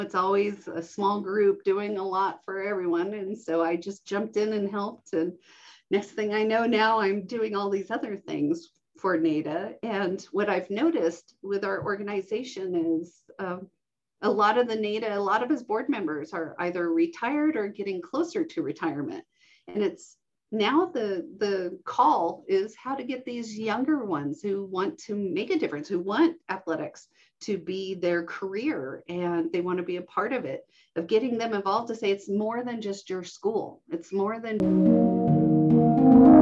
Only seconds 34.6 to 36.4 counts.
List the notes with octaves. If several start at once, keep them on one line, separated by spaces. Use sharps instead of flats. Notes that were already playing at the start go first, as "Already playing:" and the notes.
Already playing: F#3 D#4
A#3
D#3
A#3
C4
A#3
D#4